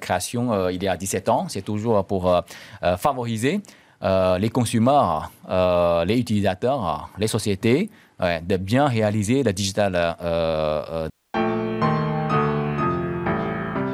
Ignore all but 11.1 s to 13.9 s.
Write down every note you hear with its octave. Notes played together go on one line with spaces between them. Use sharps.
A#1 A#2 A3 G5
D#2 D#3 A3 C6
D2 D3 A3 D#6
F2 C3 F3 D#6
A1 A2 G3
C3 G3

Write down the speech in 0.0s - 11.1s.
création il y a 17 ans. C'est toujours pour favoriser les consommateurs, les utilisateurs, les sociétés de bien réaliser la digital,